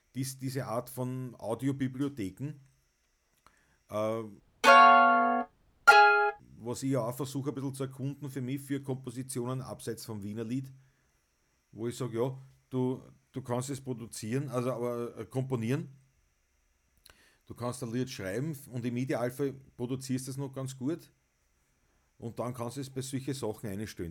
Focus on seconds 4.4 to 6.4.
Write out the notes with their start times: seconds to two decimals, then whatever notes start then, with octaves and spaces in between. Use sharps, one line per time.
4.64 B3 A4 C#5 F5
5.87 G#4 E5 G#5 F6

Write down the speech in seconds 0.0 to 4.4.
dies, diese Art von Audiobibliotheken, äh,